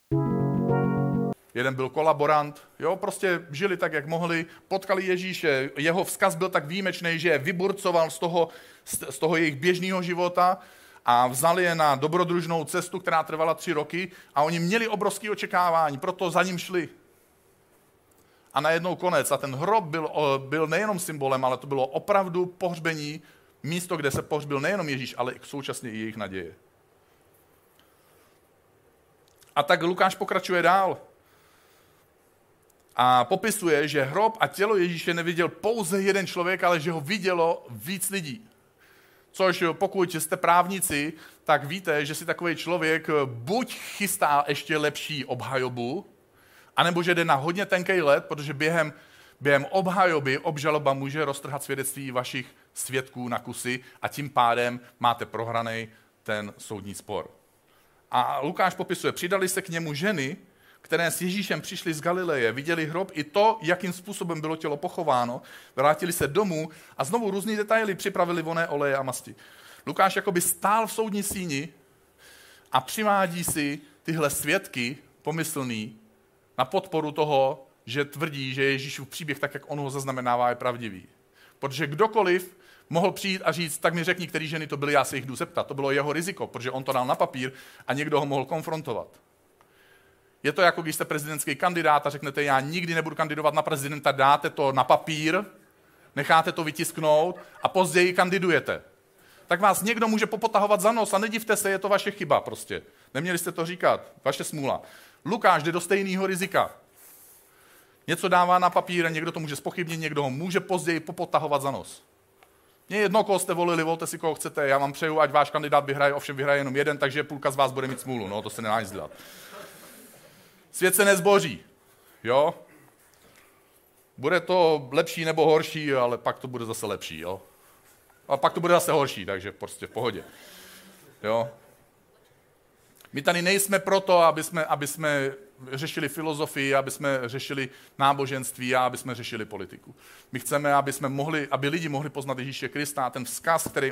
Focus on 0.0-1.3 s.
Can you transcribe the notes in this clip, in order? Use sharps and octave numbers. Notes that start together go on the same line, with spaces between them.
C#3 E4 G#4
F#3 A#3
C#3
F#3 A#3
C#3 F#4 A#4
F#3 A#3
C#3
F#3 A#3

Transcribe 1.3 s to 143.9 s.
jeden byl kolaborant, jo, prostě žili tak, jak mohli, potkali Ježíše, jeho vzkaz byl tak výjimečný, že je vyburcoval z toho, z toho jejich běžného života a vzali je na dobrodružnou cestu, která trvala tři roky a oni měli obrovské očekávání, proto za ním šli. A najednou konec. A ten hrob byl, byl nejenom symbolem, ale to bylo opravdu pohřbení, místo, kde se pohřbil nejenom Ježíš, ale i současně i jejich naděje. A tak Lukáš pokračuje dál a popisuje, že hrob a tělo Ježíše neviděl pouze jeden člověk, ale že ho vidělo víc lidí. Což pokud jste právníci, tak víte, že si takový člověk buď chystá ještě lepší obhajobu, anebo že jde na hodně tenký let, protože během, během obhajoby obžaloba může roztrhat svědectví vašich svědků na kusy a tím pádem máte prohraný ten soudní spor. A Lukáš popisuje, přidali se k němu ženy, které s Ježíšem přišli z Galileje, viděli hrob i to, jakým způsobem bylo tělo pochováno, vrátili se domů a znovu různý detaily připravili voné oleje a masti. Lukáš jakoby stál v soudní síni a přivádí si tyhle svědky pomyslný na podporu toho, že tvrdí, že Ježíšův příběh, tak jak on ho zaznamenává, je pravdivý. Protože kdokoliv mohl přijít a říct, tak mi řekni, který ženy to byly, já se jich jdu zeptat. To bylo jeho riziko, protože on to dal na papír a někdo ho mohl konfrontovat. Je to jako když jste prezidentský kandidát a řeknete, já nikdy nebudu kandidovat na prezidenta, dáte to na papír, necháte to vytisknout a později kandidujete. Tak vás někdo může popotahovat za nos a nedivte se, je to vaše chyba prostě. Neměli jste to říkat, vaše smůla. Lukáš jde do stejného rizika. Něco dává na papír a někdo to může spochybnit, někdo ho může později popotahovat za nos. Mě jedno, koho jste volili, volte si, koho chcete. Já vám přeju, ať váš kandidát vyhraje, ovšem vyhraje jenom jeden, takže půlka z vás bude mít smůlu. No, to se nedá nic dělat. Svět se nezboří. Jo? Bude to lepší nebo horší, ale pak to bude zase lepší. Jo? A pak to bude zase horší, takže prostě v pohodě. Jo? My tady nejsme proto, aby jsme, aby jsme řešili filozofii, aby jsme řešili náboženství a aby jsme řešili politiku. My chceme, aby, jsme mohli, aby lidi mohli poznat Ježíše Krista a ten vzkaz, který